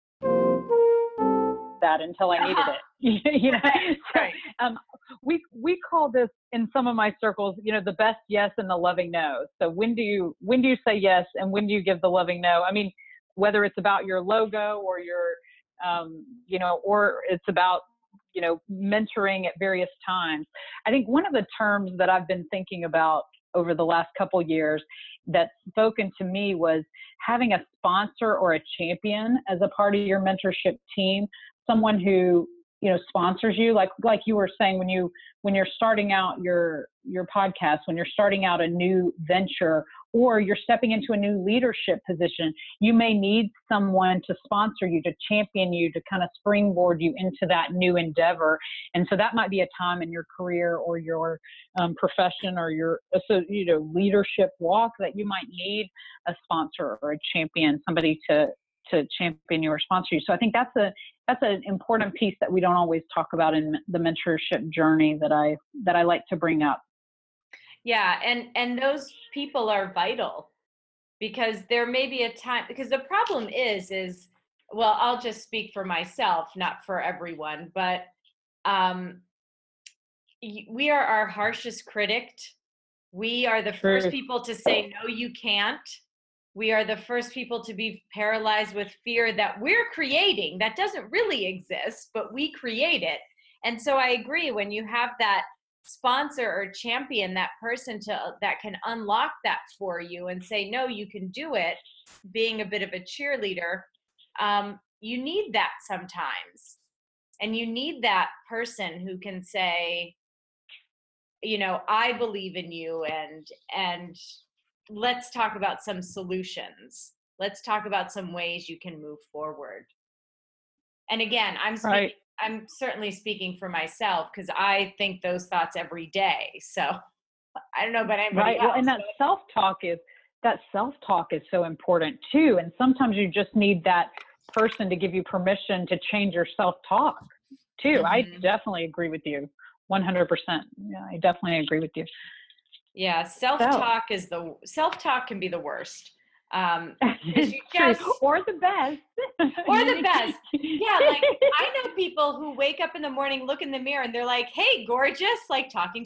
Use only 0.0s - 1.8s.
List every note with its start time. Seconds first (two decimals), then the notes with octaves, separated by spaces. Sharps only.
0.22 C2 C3 F3 A#3 C5
0.70 A#4
1.17 C2 C3 G3 C4 A4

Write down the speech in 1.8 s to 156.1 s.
that until I needed it. you know, right. so, um, we we call this in some of my circles, you know, the best yes and the loving no. So when do you when do you say yes, and when do you give the loving no? I mean, whether it's about your logo or your um, you know, or it's about you know, mentoring at various times. I think one of the terms that I've been thinking about over the last couple years that spoken to me was having a sponsor or a champion as a part of your mentorship team, someone who you know sponsors you like like you were saying when you when you're starting out your your podcast when you're starting out a new venture or you're stepping into a new leadership position you may need someone to sponsor you to champion you to kind of springboard you into that new endeavor and so that might be a time in your career or your um, profession or your so you know leadership walk that you might need a sponsor or a champion somebody to to champion you or sponsor you. So I think that's a that's an important piece that we don't always talk about in the mentorship journey that I that I like to bring up. Yeah, and and those people are vital because there may be a time because the problem is is well I'll just speak for myself, not for everyone, but um we are our harshest critic. We are the first people to say no you can't. We are the first people to be paralyzed with fear that we're creating. That doesn't really exist but we create it. And so i agree when you have that sponsor or champion that person to that can unlock that for you and say no you can do it being a bit of a cheerleader um, you need that sometimes and you need that person who can say you know i believe in you and and let's talk about some solutions. Let's talk about some ways you can move forward. And again, I'm speaking, right. I'm certainly speaking for myself because I think those thoughts every day. So I don't know about anybody right. else. Well, and that self talk is that self talk is so important too. And sometimes you just need that person to give you permission to change your self talk too. Mm-hmm. I definitely agree with you. 100%. Yeah, I definitely agree with you. Yeah, self talk is the self talk can be the worst. Um, just, or the best. or the best. Yeah, like I know people who wake up in the morning, look in the mirror, and they're like, "Hey, gorgeous!" Like talking